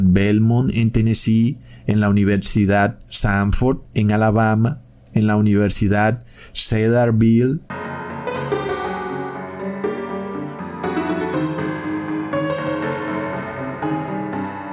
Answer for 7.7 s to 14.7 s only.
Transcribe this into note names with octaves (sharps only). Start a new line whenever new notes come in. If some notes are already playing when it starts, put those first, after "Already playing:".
Already playing: F#1 F2 D#5
F#1
F#1
B4
C#2 C5
G4
C#2
F#4
F#3 G#4
C#3
F#2
G3
A#3 G4
G3
D3
F2
F2 F#4
E4
F2 E4
A4
D#3 C5
G#1
G#2
G#2
D#3 C#5
C5
F#1
C5
F#1 A4
F#2
C2
C3
D#3 G#4
G3
G2